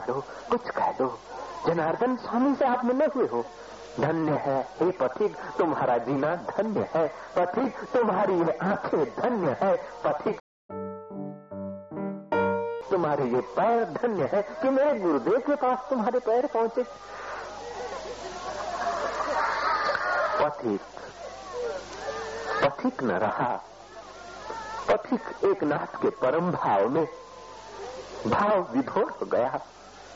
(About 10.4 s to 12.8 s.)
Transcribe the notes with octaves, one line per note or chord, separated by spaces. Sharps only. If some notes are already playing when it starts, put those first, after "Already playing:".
G2 A4
D3 G3
G2
D#3
G3
G2 A#4